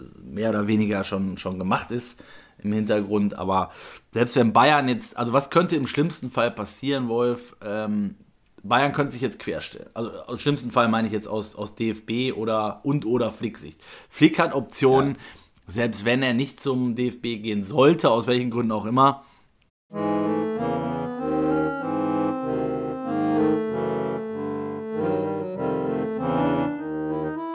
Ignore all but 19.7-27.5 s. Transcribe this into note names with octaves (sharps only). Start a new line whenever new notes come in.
G#2 E3 G#3
A3
E2 C#3 E3 A#3
A#3
B3
D#2 D#3 C4
C#4
G#2 E3 C4
D2 C3 D#3
G#2 D#3 A#3
A3
F#2 C#3 E3
G2 D3
G2 D#3
F3
F#3
G3
F#3
F2 C3 D#3 G3
A3
E2 C#3 E3 C4
D4
D4
D#2 D#3 D#4
E4
D#4
E4